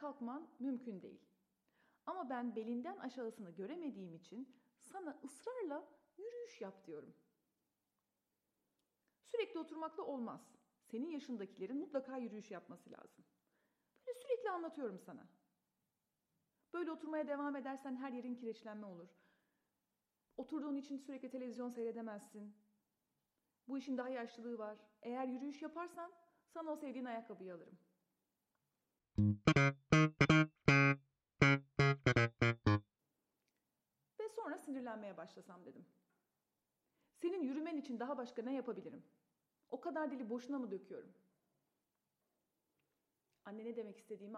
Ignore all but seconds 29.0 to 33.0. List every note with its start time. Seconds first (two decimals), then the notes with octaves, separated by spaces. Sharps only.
29.18 G#2
29.47 D#3
29.56 C#3
29.92 D#3
30.21 C#3
30.29 D#3
30.68 C#3
31.42 C#3
31.79 C#3
32.06 B2
32.16 A#2
32.42 A#2
32.66 G#2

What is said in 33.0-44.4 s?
Ve sonra sinirlenmeye başlasam dedim. Senin yürümen için daha başka ne yapabilirim? O kadar dili boşuna mı döküyorum? Anne ne demek istediğimi